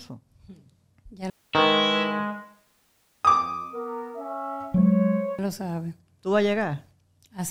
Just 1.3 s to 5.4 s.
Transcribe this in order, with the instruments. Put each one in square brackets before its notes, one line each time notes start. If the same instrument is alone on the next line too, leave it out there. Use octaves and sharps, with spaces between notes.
[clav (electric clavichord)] D#3 [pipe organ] G#3 [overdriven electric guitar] E4 [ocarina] B4
[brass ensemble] F2 [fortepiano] D6 D#6
[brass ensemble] B3 A#4
C#4 E5
[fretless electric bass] F#3 G#3 [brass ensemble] C5 C#5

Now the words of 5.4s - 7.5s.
lo sabe. Tú vas a llegar, Así